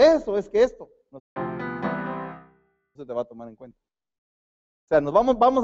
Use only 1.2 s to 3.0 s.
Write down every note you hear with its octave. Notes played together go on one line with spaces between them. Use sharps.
D2 C3 F3 C4
B3
C2 C3 E3 G3 B3
B3
C4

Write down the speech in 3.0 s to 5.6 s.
se te va a tomar en cuenta. O sea, nos vamos, vamos